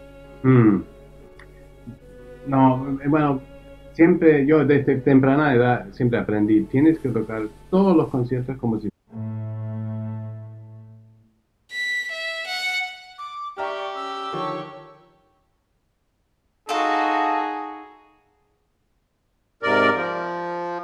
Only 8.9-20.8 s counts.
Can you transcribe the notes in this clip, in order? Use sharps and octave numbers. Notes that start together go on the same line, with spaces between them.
A2 A3
B6
E5
F#5
D6
G4 D5 E5 G5 A#5 C#6 F6
C#4 E6
D3 D#3 F3 C#5 C#6
D#4 F4 F#4 G#4 A4
G#2 C3 A#4 D5
F3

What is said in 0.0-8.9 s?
Mm. No, eh, bueno, siempre yo desde temprana edad siempre aprendí, tienes que tocar todos los conciertos como si